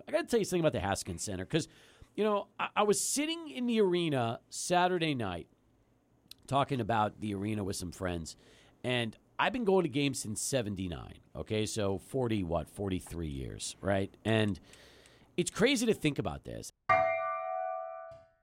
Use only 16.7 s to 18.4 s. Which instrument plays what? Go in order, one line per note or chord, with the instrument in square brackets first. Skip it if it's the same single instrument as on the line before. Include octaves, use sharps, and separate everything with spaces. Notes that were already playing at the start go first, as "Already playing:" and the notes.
[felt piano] E5 F#5 D6 A#6 C7